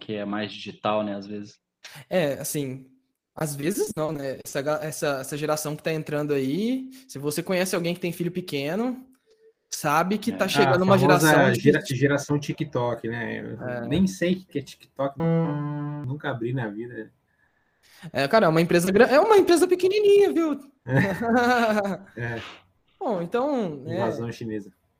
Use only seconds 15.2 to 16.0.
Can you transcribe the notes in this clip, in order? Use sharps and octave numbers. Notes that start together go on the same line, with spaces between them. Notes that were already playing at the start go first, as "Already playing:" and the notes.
Already playing: E3
D3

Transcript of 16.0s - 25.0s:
nunca abri na vida. É, cara, é uma empresa é uma empresa pequenininha, viu? É. é. Bom, então. É. Invasão chinesa.